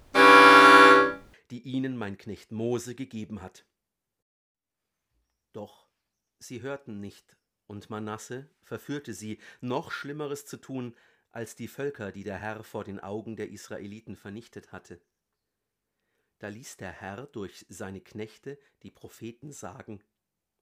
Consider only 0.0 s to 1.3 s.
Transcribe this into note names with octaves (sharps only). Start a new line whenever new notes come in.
G2 E3 G3 C#4